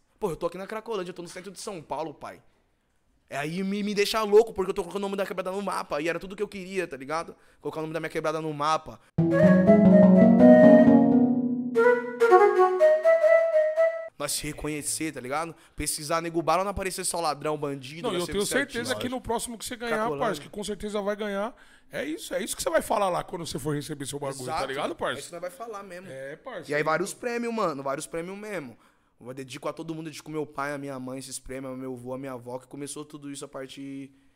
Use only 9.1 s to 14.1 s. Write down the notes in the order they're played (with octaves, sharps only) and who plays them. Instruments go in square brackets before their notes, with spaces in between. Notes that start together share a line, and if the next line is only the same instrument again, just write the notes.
[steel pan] E3
[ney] C#5
D#5
[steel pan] F#3 [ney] C#5
[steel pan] G#3 [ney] E5
[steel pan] F#3
[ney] D#5
[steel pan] F#3
[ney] E5
[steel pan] A#3
[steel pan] B3 [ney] D#5
[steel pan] A#3 C#4
A#3 C#4
B3
[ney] A#4
B4
A#4
F#4
G#4
F#4
D#5
E5
D#5
E5
D#5
E5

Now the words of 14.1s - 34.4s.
Nós se reconhecer, tá ligado? Pesquisar nego bala, não aparecer só ladrão, bandido. Não, eu tenho certeza que no próximo que você ganhar, Cracolândia. parça, que com certeza vai ganhar. É isso, é isso que você vai falar lá quando você for receber seu bagulho, tá Exato. ligado, É isso que parça? nós vai falar mesmo. É, parça. E aí vários prêmios, mano, vários prêmios mesmo. Eu dedico a todo mundo, dedico meu pai, a minha mãe, esses prêmios, meu avô, a minha avó, que começou tudo isso a partir